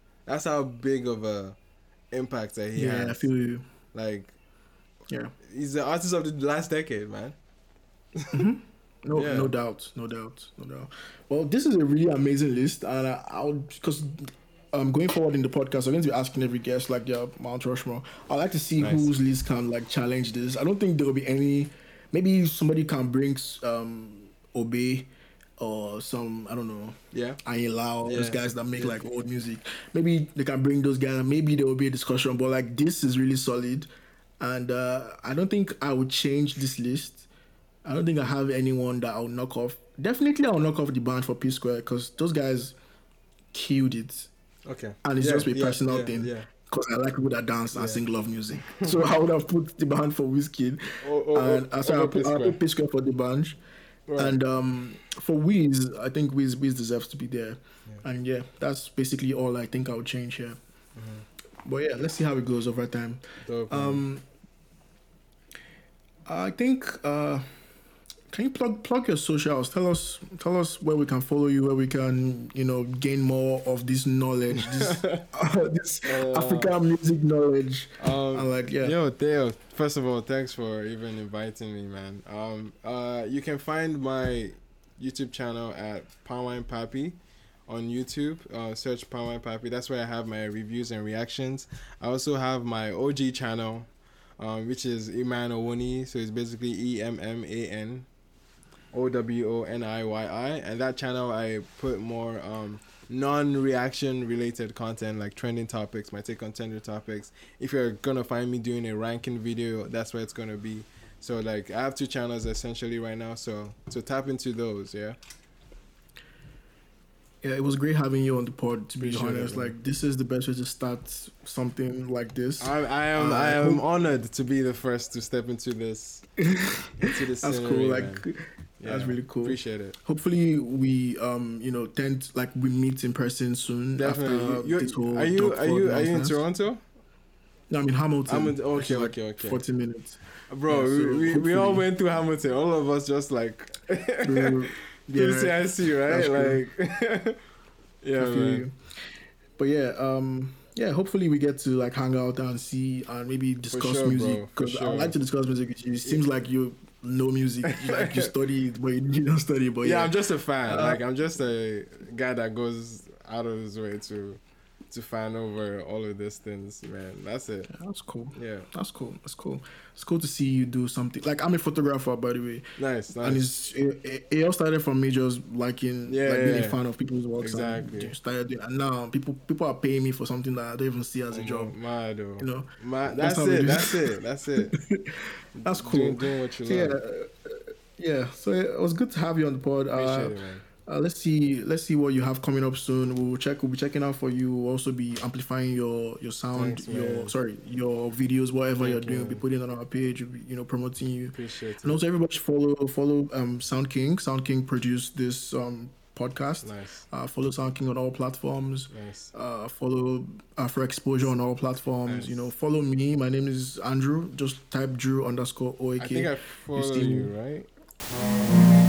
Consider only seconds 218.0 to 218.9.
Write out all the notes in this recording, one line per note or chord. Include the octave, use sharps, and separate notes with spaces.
B2 G#3
A#2 F3 G#3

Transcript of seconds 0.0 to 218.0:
That's how big of a impact that he yeah, has. I feel you. like Yeah. he's the artist of the last decade, man. No, Yeah. no doubt, no doubt, no doubt. Well, this is a really amazing list, and I, I'll because um going forward in the podcast, I'm going to be asking every guest like their Mount Rushmore. I'd like to see Nice. whose list can like challenge this. I don't think there will be any. Maybe somebody can bring um Obey or some I don't know Yeah. Ayinla, those Yeah. guys that make Yeah. like old music. Maybe they can bring those guys. Maybe there will be a discussion. But like this is really solid, and uh, I don't think I would change this list. I don't think I have anyone that I'll knock off. Definitely, I'll knock off the Banj for P Square because those guys killed it, Okay. and it's Yeah, just a yeah, personal yeah, thing. Yeah. Because I like people that dance and sing love music, so I would have put the Banj for Whiskey, Oh, oh, and oh, uh, sorry, over I put, put P Square for the Banj. Right. And um, for Wiz, I think Wiz Wiz deserves to be there. And yeah, that's basically all I think I would change here. But yeah, let's see how it goes over time. Dope. Um, I think. Uh, can you plug plug your socials? Tell us tell us where we can follow you, where we can you know gain more of this knowledge, this, uh, this African music knowledge. Um, and like yeah, Yo, Theo, first of all, thanks for even inviting me, man. Um, uh, you can find my YouTube channel at Palmwine Pappy on YouTube. Uh, search Palmwine Pappy. That's where I have my reviews and reactions. I also have my OG channel, um, which is Emman Owoniyi. So it's basically E M M A N O W O N I Y I. And that channel, I put more um, non-reaction related content like trending topics, my take on tender topics. If you're gonna find me doing a ranking video, that's where it's gonna be. So like I have two channels essentially right now. So so tap into those, yeah. Yeah, it was great having you on the pod. To be Appreciate honest, man. like this is the best way to start something like this. I, I am Uh, I I am honored to be the first to step into this into this. That's scenery, cool. man. Like that's really cool. Appreciate it. hopefully we um you know tend like we meet in person soon Definitely. after You, this whole are you Doc are you are you in. Toronto? No, I'm in Hamilton. I'm in- okay, Actually, like okay, okay. 40 minutes. Bro, Yeah, so we, we, we all went through Hamilton. All of us just like Through- through yeah, CIC, right? Like Yeah, man. But yeah, um, yeah. Hopefully we get to like hang out and see and maybe discuss sure, music because I sure. would like to discuss music. It seems like you know music, like you study, but you you don't study. But yeah, yeah, I'm just a fan. Uh, like I'm just a guy that goes out of his way to to fan over all of these things, man. That's it. that's cool. Yeah. That's cool. That's cool. It's cool to see you do something. Like I'm a photographer, by the way. Nice, and it's it, it, all started from me just liking Yeah, like yeah, being yeah. a fan of people's works Exactly. and started doing and now people people are paying me for something that I don't even see as a Oh, job Mad, oh. you know Ma- That's that's, it. That's it. That's it. that's cool Doing, doing what you so yeah love. uh, yeah so it was good to have you on the pod Appreciate uh, it, man. Uh, let's see let's see what you have coming up soon we'll check we'll be checking out for you we'll also be amplifying your your sound Thanks, your sorry your videos whatever Thank you're you, doing we'll be putting it on our page we'll be, you know promoting you Appreciate it. and also everybody should follow follow um sound king sound king produced this um podcast Nice, Uh, follow Sound King on all platforms. nice. Uh, follow Afro Exposure on all platforms. Nice. You know, follow me. My name is Andrew. Just type Drew underscore OAK. I think I follow see you, right?